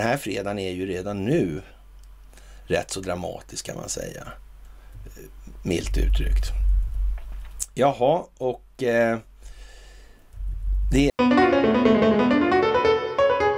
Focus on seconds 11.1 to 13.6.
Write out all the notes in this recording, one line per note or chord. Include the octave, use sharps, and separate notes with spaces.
B3
D4
F#4
F4
C#4
A3
B3
A3
G#3
A3
G#3
B3
D4
F4
F#4
A4
B4
A4
C#5
B4
G#4